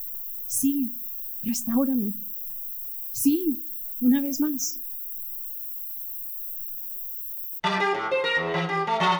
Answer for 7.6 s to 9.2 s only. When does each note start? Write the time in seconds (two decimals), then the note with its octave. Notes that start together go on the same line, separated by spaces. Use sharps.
7.64 F#3
7.80 G4
7.95 A2
8.11 C5
8.24 A#4
8.37 E2
8.54 E3
8.69 G4
8.87 A3
9.00 F3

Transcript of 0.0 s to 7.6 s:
Sí, restaurame. Sí, una vez más.